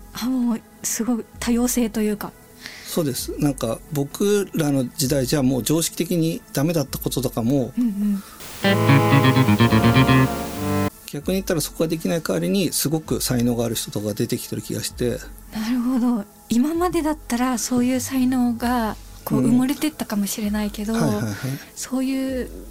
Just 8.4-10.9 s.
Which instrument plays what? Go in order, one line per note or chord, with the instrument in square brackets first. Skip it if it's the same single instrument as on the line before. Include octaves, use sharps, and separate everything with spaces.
[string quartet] A2 E3 G#3 [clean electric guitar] G3
[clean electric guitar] C#3
C#3
C3
C3
G#2
[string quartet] D2 C#3 F3 A#3 [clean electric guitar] A#2
[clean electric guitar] A2
A#2
C3
C3
[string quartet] G2 D3